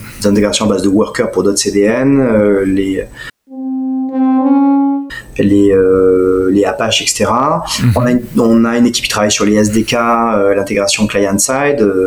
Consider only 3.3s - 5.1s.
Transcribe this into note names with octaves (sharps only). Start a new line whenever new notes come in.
C4
C4
C#4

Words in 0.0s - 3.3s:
intégrations à base de Worker pour d'autres CDN, les